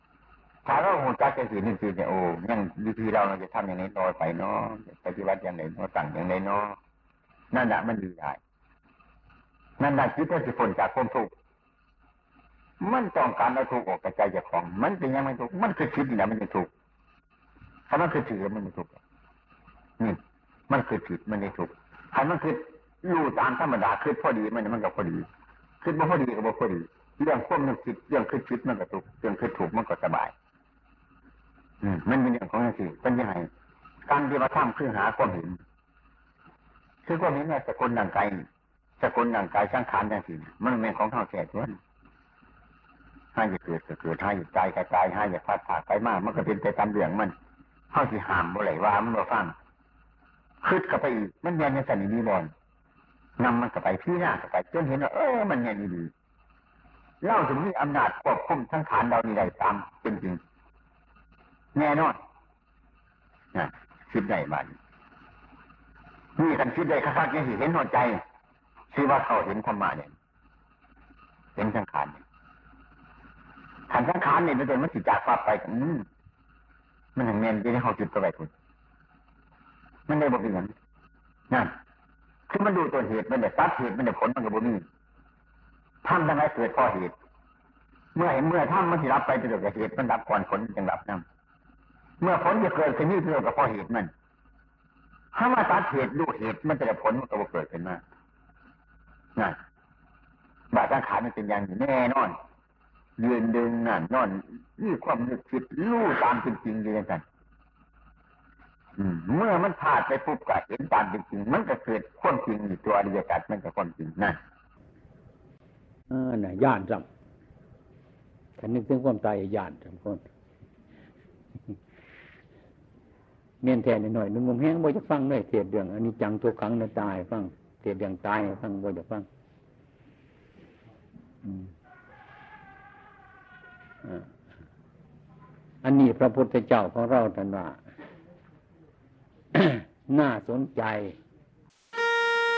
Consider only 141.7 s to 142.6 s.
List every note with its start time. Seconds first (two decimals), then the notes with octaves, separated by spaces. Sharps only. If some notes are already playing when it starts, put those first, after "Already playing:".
141.95 A#4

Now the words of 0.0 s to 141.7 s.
ถ้าเราหัวใจจะสีนี่คือเนี่ยโอ้ยังวิธีเราเราจะทำอย่างไรน้อยไปเนาะปฏิบัติอย่างไรเนาะสั่งอย่างไรเนาะนั่นแหละมันดีได้นั่นแหละคิดว่าจะพ้นจากความทุกข์มันต้องการเอาทุกข์ออกกระจากใจากของ มันเป็นยังไม่ทุกข์มันคือคิดนี่แหละมันจะทุกข์ถ้ามันคือถือมันไม่ทุกข์นี่มันคือผิดมันไม่ทุกข์ถ้ามันคือรู้ตามธรรมดาคือพอดีมันมันก็พอดีคือบ่พอดีก็บ่พอดีเรื่องควบมันคิดเรื่องคือคิดมันก็ทุกข์เรื่องคือถูกมันก็สบายมันเป็นเรื่องของสิ่งเป็นยังไงการที่มาทำคือหาความเห็นคือพวกนี้เนี่ยสกุลดังไกลสกุลดังไกลสร้างขานอย่างสิมันเป็นของเท่าแก่ตัวให้จะเกิดก็เกิดให้ใจกระจายให้จะพัดผ่าไปมาก มันก็เป็นไปตามเรื่องมันเข้าที่หามบ่ไหลว่ามันบ่ฟังคืดกับไปอีกมันยันในสันนิบอนนำมันกับไปพี่หน้ากับไปจนเห็นว่าเออมันยันดีเล่าถึงมีอำนาจควบคุมทั้งฐานเรานี่ได้ตามเป็นจริงแน่นอนนะคิดได้บ้านนี่กันคิดได้คักๆยังสิเห็นหัวใจชื่อว่าเขาเห็นธรรมะเนี่ยเห็นสังขารเนี่ยขันสังขารเนี่ยเป็นมันสิจากฟ้าไปอืมมันเห็นเงินที่เขาจุดตัวไปคุณมันได้บอกอย่างนั่นคือมันดูตัวเหตุมันเนี่ยตัดเหตุมันเนี่ยผลมันกับบุญทำทั้งไรเกิดพอเหตุเมื่อเห็นเมื่อทำมันสิรับไปเป็นเกิดเหตุมันรับก่อนผลจึงรับนั่นเมื่อผลจะเกิดขึ้นนี่เพื่อกับพอเหตุมันถ้ามาตัดเหตุดูเหตุมันจะได้ผลมันก็เกิดขึ้นมานั่นบาดสังขารมันเป็นอย่างแน่นอนยืนดึงนั่นนอนนี่ความนึกคิดรู้ตามจริงๆอย่างนั้นเมื่อมันผ่านไปปุ๊บก็เห็นตามจริงๆมันก็เกิดความจริงอยู่ตัวอริยสัจมันก็ความจริงนั่นอ่าน่ะย่านจำถ้านึกถึงความตายย่านจำคนเมียนแทนหน่อยๆนุ่มแห้งบ่จะฟังเลยเทศเรื่องอันนี้จังตัวครั้งนั้นตายฟังเทศเรื่องตายฟังบ่จะฟังอันนี้พระพุทธเจ้าของเราท่านว่าน่าสนใจ